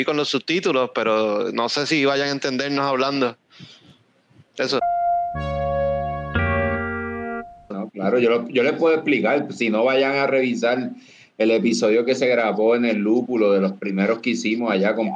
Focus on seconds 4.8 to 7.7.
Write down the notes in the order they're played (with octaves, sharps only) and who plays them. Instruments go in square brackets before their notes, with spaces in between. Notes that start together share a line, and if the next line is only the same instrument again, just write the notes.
[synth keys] F5
[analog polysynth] D2 C#5
[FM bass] F2 [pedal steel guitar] A#3 G4